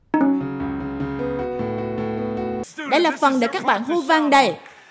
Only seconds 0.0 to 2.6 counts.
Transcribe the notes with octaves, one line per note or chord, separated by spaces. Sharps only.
D#4
F#3 C#4
C#3
C#2
C#3
C#3
B3
F#4
A2
F#4
A2
B3
F#4